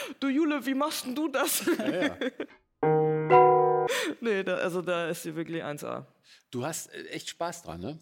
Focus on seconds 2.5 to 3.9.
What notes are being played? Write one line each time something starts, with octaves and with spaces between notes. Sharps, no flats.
D#3
F#4 B4 F#5 B5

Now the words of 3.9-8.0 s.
nee, da, also da ist sie wirklich 1A. Du hast äh, echt Spaß dran, ne?